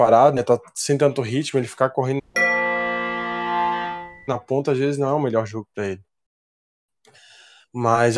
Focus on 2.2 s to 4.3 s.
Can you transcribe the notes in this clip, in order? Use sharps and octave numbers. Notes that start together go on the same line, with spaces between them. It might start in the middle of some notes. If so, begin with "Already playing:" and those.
F3 A#3 C5 B6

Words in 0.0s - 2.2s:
parado, né? Tá sem tanto ritmo, ele ficar correndo